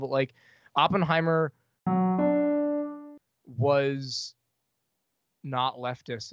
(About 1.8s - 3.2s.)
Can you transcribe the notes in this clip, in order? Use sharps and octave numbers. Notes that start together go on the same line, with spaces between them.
F#3
D4